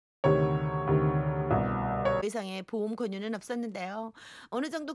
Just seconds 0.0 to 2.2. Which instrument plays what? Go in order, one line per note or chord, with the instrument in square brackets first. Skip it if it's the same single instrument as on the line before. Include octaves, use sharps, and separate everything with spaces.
[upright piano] D2 C3 D#3 C#5
D2 C3 D#3
C2 B2
C#5